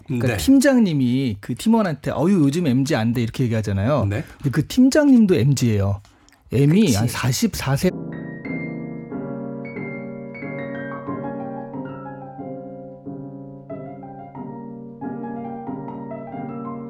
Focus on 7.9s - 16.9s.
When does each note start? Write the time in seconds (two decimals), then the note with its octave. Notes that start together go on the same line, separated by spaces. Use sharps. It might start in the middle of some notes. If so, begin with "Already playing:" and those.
Already playing: F2 C#3 E3 G3 A#3
8.12 A#6
8.44 F2 C#3 E3 G3 A#3 C7
9.10 C#3 G3 A#3 C#4
9.65 C#7
9.75 C#3 G3 A#3 C#4 C7
10.35 C#7
10.42 C#3 G3 A#3 C#4 C7
10.59 A#6
10.75 G6
10.91 C#6
11.07 C#3 G3 A#3 C#4 C6
11.24 G#5
11.40 G5
11.56 G#5
11.72 C#3 G3 C4 A#5
11.85 F6
11.89 E6
12.05 G#5
12.22 G5
12.38 C#3 G3 C4 F5
13.04 C#3 G3 C4
13.70 C#3 G3 C4 E5
13.86 F5
14.03 G5
14.19 F5
14.35 C#3 G3 A#3 A#5
15.01 C#3 G3 A#3 G#5
15.23 G#5
15.36 F5
15.45 G5
15.67 C#3 G3 A#3 A#5
15.88 A#5
16.11 E5
16.27 G5
16.32 C#3 G3 A#3 F5
16.49 E6
16.65 C6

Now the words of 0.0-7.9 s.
그러니까 네. 팀장님이 그 팀원한테 어유 요즘 MZ 안돼 이렇게 얘기하잖아요. 네. 근데 그 팀장님도 MZ예요. M이 한 44세,